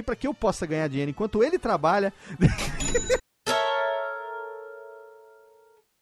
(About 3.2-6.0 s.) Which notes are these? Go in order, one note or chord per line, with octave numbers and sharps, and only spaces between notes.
A4 A#4 C#5 E5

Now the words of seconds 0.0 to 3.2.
para que eu possa ganhar dinheiro enquanto ele trabalha.